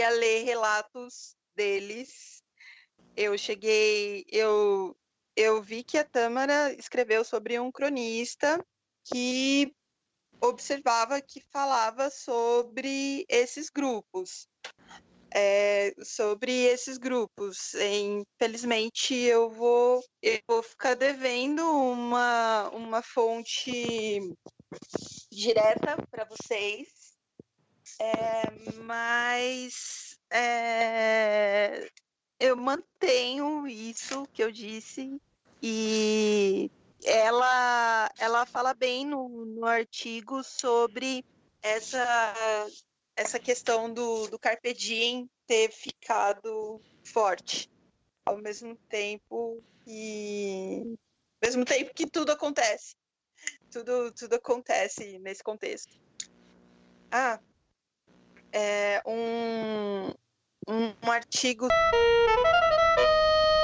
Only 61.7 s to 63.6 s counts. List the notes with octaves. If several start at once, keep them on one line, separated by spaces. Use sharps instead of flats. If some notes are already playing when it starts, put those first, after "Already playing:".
Already playing: E5
A#4
A4
B4
E5
F5
E5
D#5
E5
B4 D#5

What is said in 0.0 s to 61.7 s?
a ler relatos deles. Eu cheguei, eu eu vi que a Tâmara escreveu sobre um cronista que observava que falava sobre esses grupos é, sobre esses grupos. Infelizmente, eu vou, eu vou ficar devendo uma, uma fonte direta para vocês, é, mas é, eu mantenho isso que eu disse e ela, ela fala bem no, no artigo sobre essa essa questão do, do Carpe Diem ter ficado forte. Ao mesmo tempo que. Ao mesmo tempo que tudo acontece. Tudo, tudo acontece nesse contexto. Ah, é um, um, um artigo